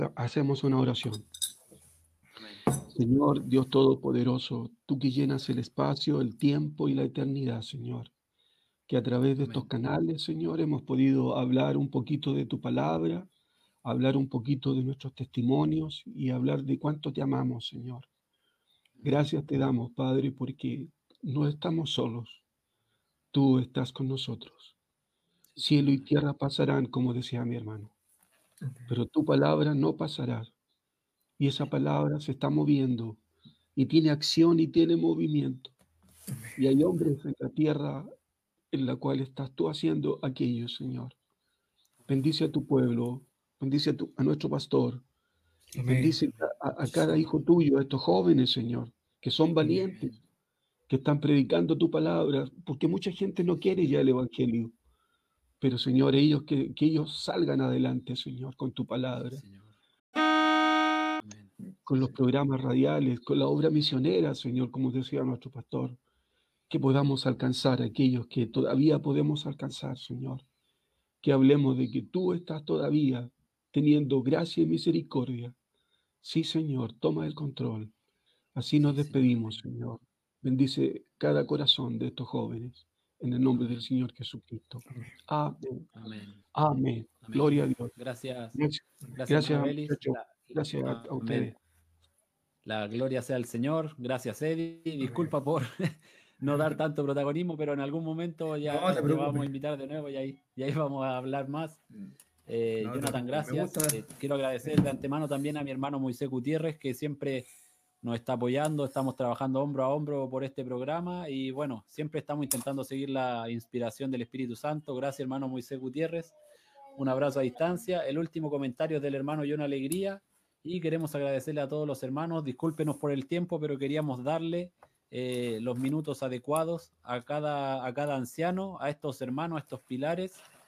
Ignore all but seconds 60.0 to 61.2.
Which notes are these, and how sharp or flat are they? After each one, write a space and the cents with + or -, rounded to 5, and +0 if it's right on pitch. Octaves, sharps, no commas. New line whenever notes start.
D#4 +0 F#5 +5